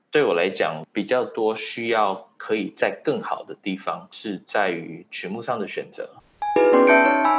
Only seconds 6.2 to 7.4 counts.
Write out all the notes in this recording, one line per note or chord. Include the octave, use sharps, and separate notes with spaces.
G#5
D#4 E4 F#4 G#4 B4
B3 C#4 D5 G5 C6
C#4 E5 A5 G6 C#7 D7
D#4 C#5
G#5 B5 E6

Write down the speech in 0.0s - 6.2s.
对我来讲，比较多需要可以在更好的地方，是在于曲目上的选择。